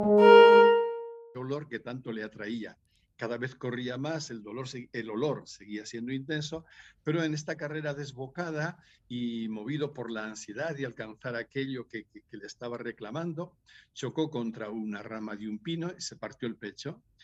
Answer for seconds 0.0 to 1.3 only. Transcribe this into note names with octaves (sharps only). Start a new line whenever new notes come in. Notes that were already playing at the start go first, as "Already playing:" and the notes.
Already playing: G#3
A#4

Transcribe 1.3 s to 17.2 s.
olor que tanto le atraía cada vez corría más, el, dolor, el olor seguía siendo intenso, pero en esta carrera desbocada y movido por la ansiedad de alcanzar aquello que, le estaba reclamando, chocó contra una rama de un pino y se partió el pecho.